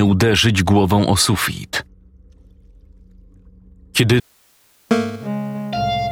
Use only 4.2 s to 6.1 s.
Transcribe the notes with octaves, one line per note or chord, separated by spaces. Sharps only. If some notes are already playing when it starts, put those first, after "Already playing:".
G#2 A3 A#3
C#3 G#3
C2 A2 F5